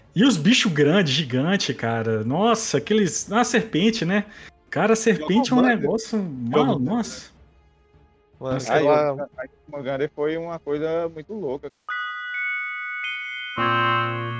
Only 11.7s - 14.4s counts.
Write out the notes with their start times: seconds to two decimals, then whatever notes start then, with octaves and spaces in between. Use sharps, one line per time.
11.89 D#6 F#6 B6
12.34 C#7
13.03 C7 D#7 G7
13.58 A#2 C4 C#6 D6 G#6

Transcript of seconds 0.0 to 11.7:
E os bichos grandes, gigantes, cara. Nossa, aqueles. Ah, serpente, né? Cara, a serpente é um né? negócio. Bom. nossa. Mano, sei Aí, o Muganda foi uma coisa muito louca.